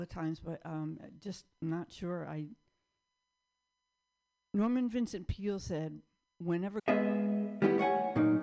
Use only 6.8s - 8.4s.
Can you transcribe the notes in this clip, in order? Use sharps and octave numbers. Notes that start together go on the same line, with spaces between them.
G#3 B3 G#4 B4 D#5 E5
G3 A3 B3 E4 F#4 G4
A3 C#5 F#5 G#5
A#2 F#3 A#3 D#4